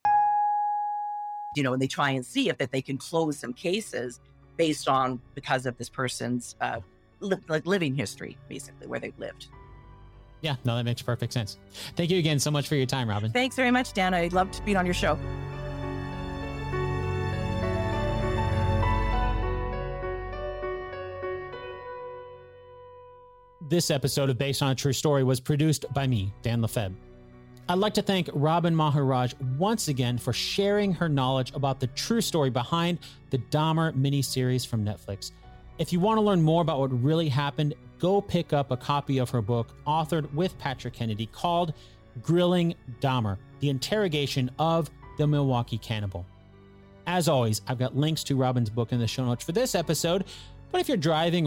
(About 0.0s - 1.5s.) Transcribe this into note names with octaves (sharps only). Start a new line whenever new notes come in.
G#5